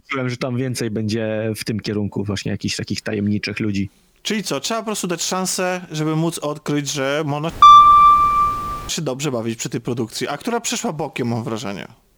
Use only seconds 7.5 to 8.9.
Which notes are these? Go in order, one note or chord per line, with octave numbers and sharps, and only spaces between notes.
D6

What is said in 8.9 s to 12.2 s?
się dobrze bawić przy tej produkcji, a która przeszła bokiem, mam wrażenie.